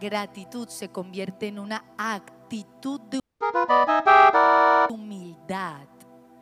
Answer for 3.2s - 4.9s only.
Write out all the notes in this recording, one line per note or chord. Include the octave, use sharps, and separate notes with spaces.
G#4 A#4
F4 B4
B3 D5 D#5 B5
D#4 D#5 E5 G#5
G4 G#4 E5 G5
E4 A#4 D5 F#5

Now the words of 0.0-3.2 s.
gratitud se convierte en una actitud de